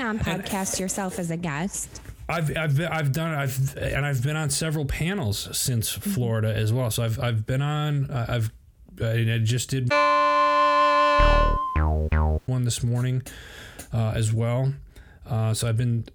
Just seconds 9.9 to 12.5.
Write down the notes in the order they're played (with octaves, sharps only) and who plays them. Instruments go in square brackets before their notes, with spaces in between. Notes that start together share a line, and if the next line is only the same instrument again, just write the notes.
[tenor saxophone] D4 [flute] C6
[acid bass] D#1
D#2
D#2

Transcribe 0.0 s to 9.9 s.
on and- podcasts yourself as a guest. I've I've been, I've done I've and I've been on several panels since Florida as well. So I've I've been on uh, I've I just did